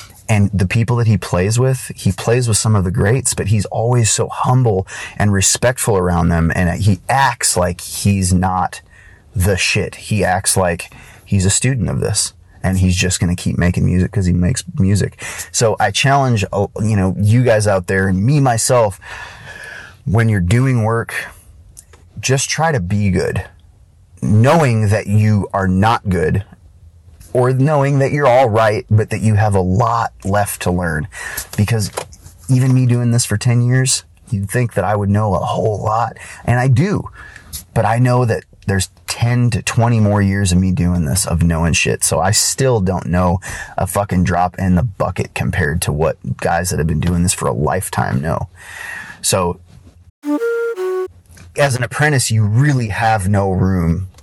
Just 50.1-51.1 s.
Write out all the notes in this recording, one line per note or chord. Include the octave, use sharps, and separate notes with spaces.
D4
A#4
F#4